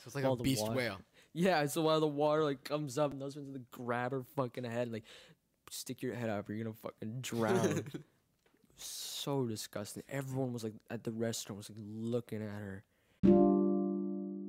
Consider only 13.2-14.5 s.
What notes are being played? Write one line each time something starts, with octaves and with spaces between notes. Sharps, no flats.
G3 D4 F4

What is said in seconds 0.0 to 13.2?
So it's like a beast water- whale. Yeah, so while the water like comes up, and the husband's gonna grab her fucking head, like stick your head up, or you're gonna fucking drown. so disgusting. Everyone was like at the restaurant was like looking at her,